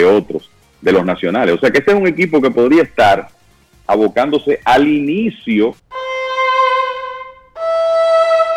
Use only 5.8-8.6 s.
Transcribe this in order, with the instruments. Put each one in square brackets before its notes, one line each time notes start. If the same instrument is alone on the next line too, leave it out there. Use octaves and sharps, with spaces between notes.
[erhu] C5
E5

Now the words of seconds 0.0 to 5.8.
otros, de los nacionales. O sea que este es un equipo que podría estar abocándose al inicio